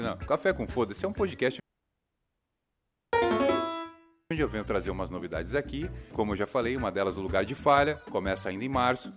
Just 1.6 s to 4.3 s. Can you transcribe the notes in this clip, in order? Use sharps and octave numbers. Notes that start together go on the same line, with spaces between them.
A#4
F4
A3
C#4
E4